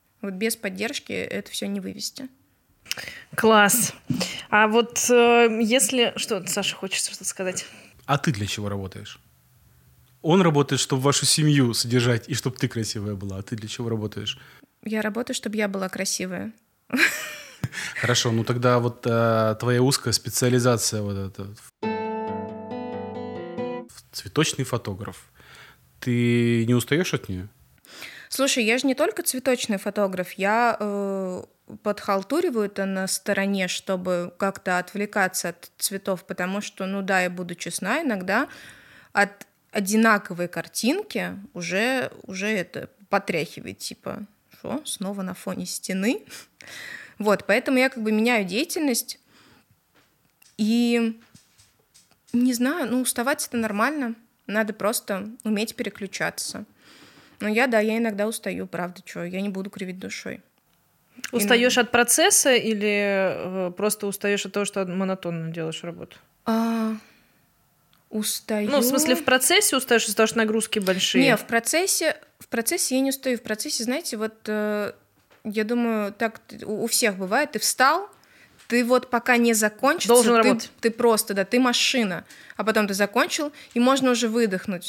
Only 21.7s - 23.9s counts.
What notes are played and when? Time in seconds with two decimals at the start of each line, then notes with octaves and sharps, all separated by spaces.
21.82 G2 A3 A4
22.04 G2
22.27 G2
22.49 G2
22.71 B3
22.92 G2
23.15 B3
23.35 F3
23.57 D2 B3 B4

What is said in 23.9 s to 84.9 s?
цветочный фотограф. Ты не устаешь от нее? Слушай, я же не только цветочный фотограф, я э, подхалтуриваю это на стороне, чтобы как-то отвлекаться от цветов, потому что, ну да, я буду честна, иногда от одинаковой картинки уже, уже это потряхивает, типа, что, снова на фоне стены. Вот, поэтому я как бы меняю деятельность, и не знаю, ну, уставать это нормально, надо просто уметь переключаться. Но я, да, я иногда устаю, правда, что, я не буду кривить душой. Устаешь от процесса или э, просто устаешь от того, что монотонно делаешь работу? А, устаю. Ну, в смысле, в процессе устаешь из-за того, что нагрузки большие? Не, в процессе, в процессе я не устаю. В процессе, знаете, вот э, Я думаю, так у всех бывает. Ты встал, ты вот пока не закончил, Должен ты, работать. ты просто, да, ты машина, а потом ты закончил, и можно уже выдохнуть.